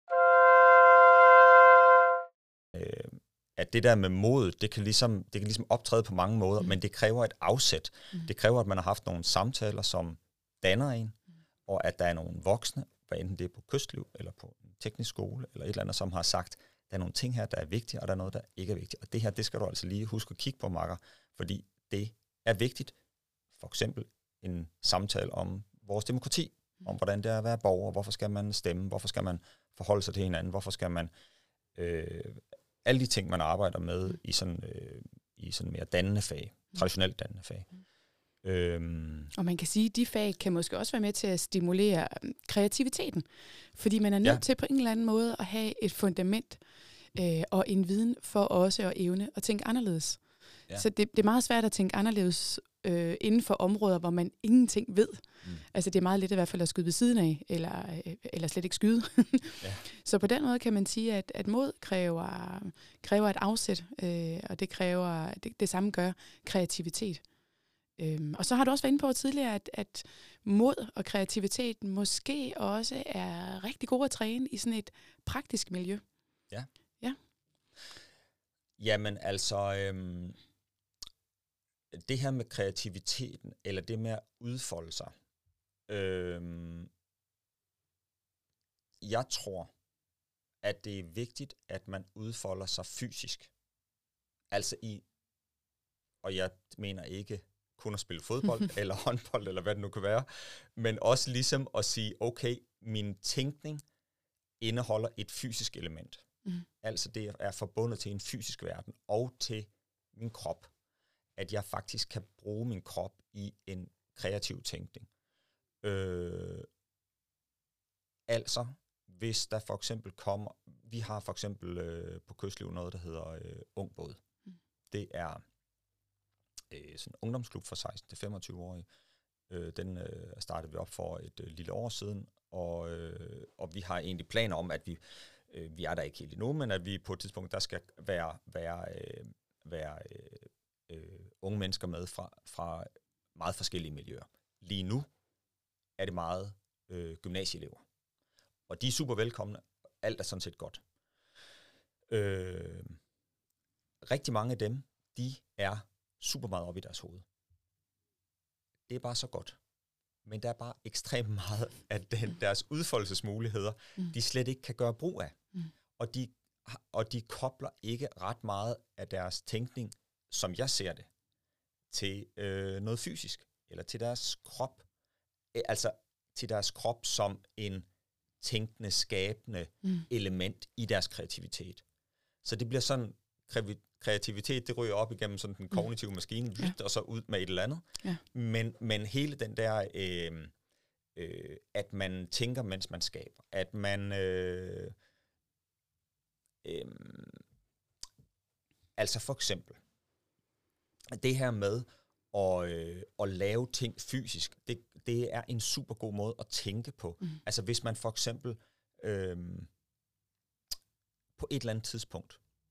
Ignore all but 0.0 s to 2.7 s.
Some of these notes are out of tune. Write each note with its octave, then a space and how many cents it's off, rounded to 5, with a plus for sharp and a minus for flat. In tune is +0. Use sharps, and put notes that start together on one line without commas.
C5 -20 F5 -15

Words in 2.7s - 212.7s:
Øh, at det der med mod, det kan ligesom, det kan ligesom optræde på mange måder, mm. men det kræver et afsæt. Mm. Det kræver, at man har haft nogle samtaler, som danner en, mm. og at der er nogle voksne, hvad enten det er på kystliv, eller på en teknisk skole, eller et eller andet, som har sagt, der er nogle ting her, der er vigtige, og der er noget, der ikke er vigtigt. Og det her, det skal du altså lige huske at kigge på, Marker, fordi det er vigtigt. For eksempel en samtale om vores demokrati, om hvordan det er at være borger, hvorfor skal man stemme, hvorfor skal man forholde sig til hinanden, hvorfor skal man... Øh, alle de ting, man arbejder med i sådan, øh, i sådan mere dannende fag, traditionelt dannende fag. Mm. Øhm. Og man kan sige, at de fag kan måske også være med til at stimulere øhm, kreativiteten, fordi man er nødt ja. til på en eller anden måde at have et fundament øh, og en viden for også at evne at tænke anderledes. Ja. Så det, det er meget svært at tænke anderledes øh, inden for områder, hvor man ingenting ved. Mm. Altså det er meget let i hvert fald at skyde ved siden af, eller, øh, eller slet ikke skyde. ja. Så på den måde kan man sige, at, at mod kræver, kræver et afsæt, øh, og det kræver, det, det samme gør kreativitet. Øhm, og så har du også været inde på tidligere, at, at mod og kreativitet måske også er rigtig gode at træne i sådan et praktisk miljø. Ja. Ja. Jamen altså, øhm, det her med kreativiteten, eller det med at udfolde sig, øhm, jeg tror, at det er vigtigt, at man udfolder sig fysisk. Altså i, og jeg mener ikke kun at spille fodbold, eller håndbold, eller hvad det nu kan være, men også ligesom at sige, okay, min tænkning indeholder et fysisk element. Mm. Altså det er forbundet til en fysisk verden, og til min krop. At jeg faktisk kan bruge min krop i en kreativ tænkning. Øh, altså, hvis der for eksempel kommer, vi har for eksempel øh, på Kystliv noget, der hedder øh, Ungbåd. Mm. Det er øh, sådan en ungdomsklub for 16 til 25-årige. Øh, den øh, startede vi op for et øh, lille år siden, og, øh, og vi har egentlig planer om, at vi, øh, vi er der ikke helt endnu, men at vi på et tidspunkt, der skal være, være, øh, være øh, øh, unge mennesker med fra, fra meget forskellige miljøer. Lige nu er det meget øh, gymnasieelever. Og de er super velkomne. Alt er sådan set godt. Øh, rigtig mange af dem, de er super meget op i deres hoved. Det er bare så godt. Men der er bare ekstremt meget af den, deres udfoldelsesmuligheder, mm. de slet ikke kan gøre brug af. Mm. Og, de, og de kobler ikke ret meget af deres tænkning, som jeg ser det, til øh, noget fysisk, eller til deres krop. Altså til deres krop som en tænkende, skabende mm. element i deres kreativitet. Så det bliver sådan kreativitet, det ryger op igennem sådan den mm. kognitive maskine, ja. og så ud med et eller andet. Ja. Men, men hele den der, øh, øh, at man tænker, mens man skaber, at man... Øh, øh, altså for eksempel, det her med at, øh, at lave ting fysisk, det, det er en super god måde at tænke på. Mm. Altså hvis man for eksempel øh, på et eller andet tidspunkt